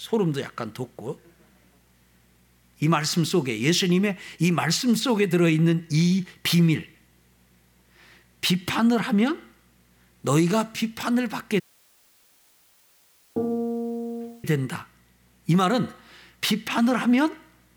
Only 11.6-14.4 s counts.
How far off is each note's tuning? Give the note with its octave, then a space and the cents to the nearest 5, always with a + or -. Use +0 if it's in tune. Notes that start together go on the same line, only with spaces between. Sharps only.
A#3 +5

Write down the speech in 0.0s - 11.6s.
소름도 약간 돋고 이 말씀 속에 예수님의 이 말씀 속에 들어 있는 이 비밀 비판을 하면 너희가 비판을 받게